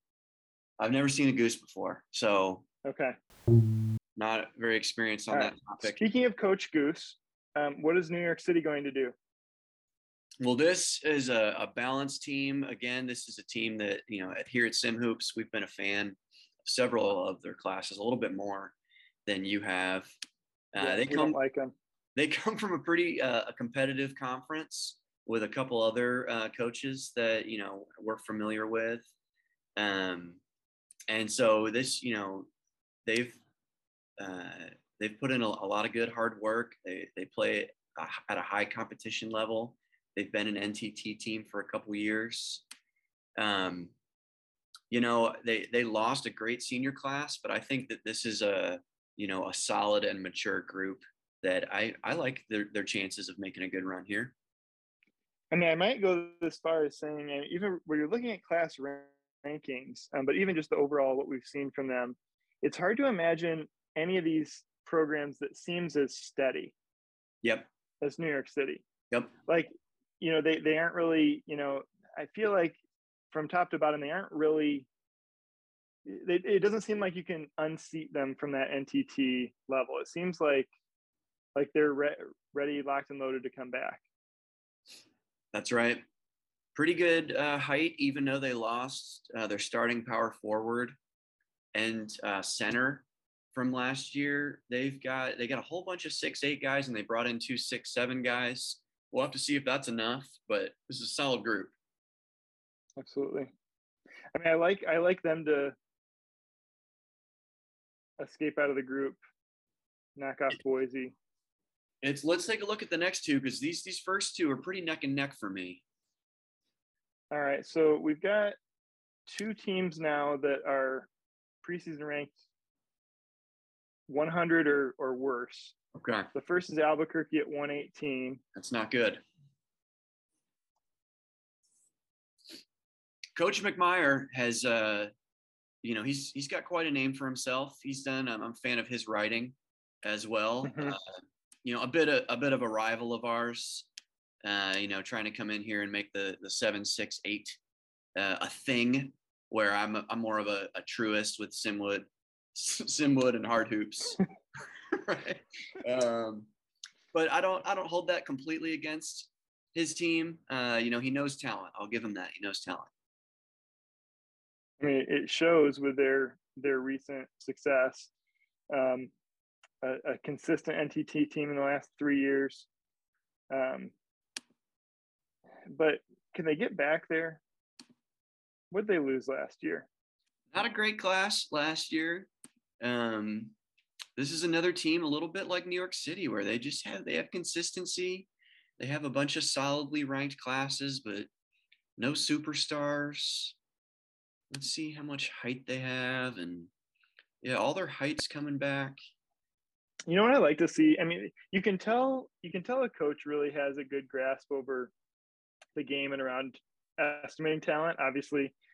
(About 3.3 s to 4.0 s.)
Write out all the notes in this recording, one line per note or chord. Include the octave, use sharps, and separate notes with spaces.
A#2
A2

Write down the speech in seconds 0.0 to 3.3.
I've never seen a goose before, so Okay.